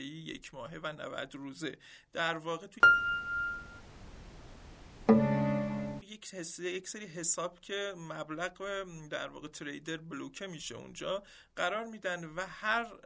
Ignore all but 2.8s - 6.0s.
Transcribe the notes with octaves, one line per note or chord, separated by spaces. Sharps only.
F6
A2 C#3 G#3 D4